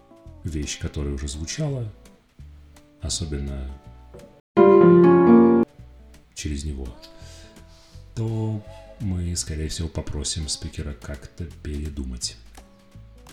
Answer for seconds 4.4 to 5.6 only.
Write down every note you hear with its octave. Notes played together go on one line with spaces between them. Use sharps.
G3 F4
F3
C#4
A#3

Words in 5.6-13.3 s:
через него, то мы, скорее всего, попросим спикера как-то передумать.